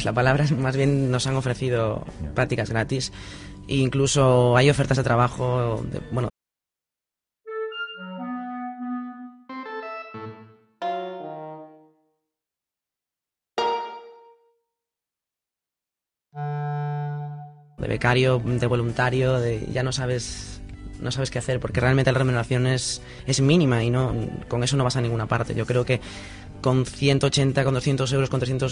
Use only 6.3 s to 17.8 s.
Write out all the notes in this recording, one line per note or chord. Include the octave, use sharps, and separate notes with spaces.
A4
F6
F#3
B3
B3
C4
A4
E5
A2
F#3 F4
D#3
A#4
D3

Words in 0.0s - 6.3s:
la palabra, más bien nos han ofrecido yeah. prácticas gratis. E incluso hay ofertas de trabajo, de, bueno,